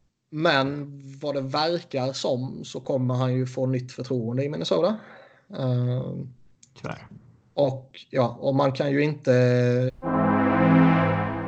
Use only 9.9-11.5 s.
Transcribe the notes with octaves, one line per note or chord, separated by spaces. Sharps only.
G#2 E3 C4